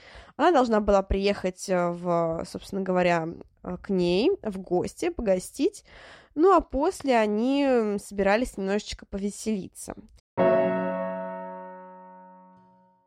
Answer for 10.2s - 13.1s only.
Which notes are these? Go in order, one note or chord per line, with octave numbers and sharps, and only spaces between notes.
F#3 C#4 C#5 E5